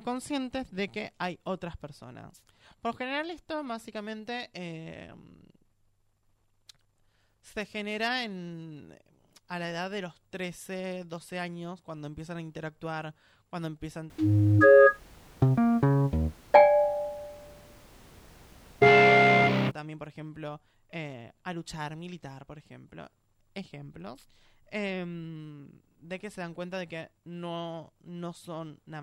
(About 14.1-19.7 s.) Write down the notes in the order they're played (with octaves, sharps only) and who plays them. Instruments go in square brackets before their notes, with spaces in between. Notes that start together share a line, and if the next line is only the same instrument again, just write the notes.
[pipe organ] G#2
G#4 C#5
[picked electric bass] C3
A#3
C#3
D#2
[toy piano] D5 G5 G#5
[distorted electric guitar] C2 D4 [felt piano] G#4 [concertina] F5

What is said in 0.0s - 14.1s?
conscientes de que hay otras personas. Por general esto básicamente em, se genera en a la edad de los 13, 12 años, cuando empiezan a interactuar, cuando empiezan